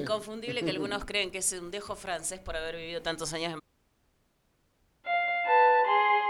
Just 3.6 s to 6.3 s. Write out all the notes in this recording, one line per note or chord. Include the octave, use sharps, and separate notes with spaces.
F5
B4 A5
G#4 C6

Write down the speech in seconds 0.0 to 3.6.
inconfundible, que algunos creen que es un dejo francés por haber vivido tantos años en